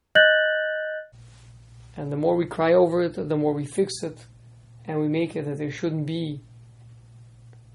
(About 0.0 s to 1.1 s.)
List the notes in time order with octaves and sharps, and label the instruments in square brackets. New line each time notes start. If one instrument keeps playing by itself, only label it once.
[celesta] D#5 F#6 G6 A6 A#6 F#7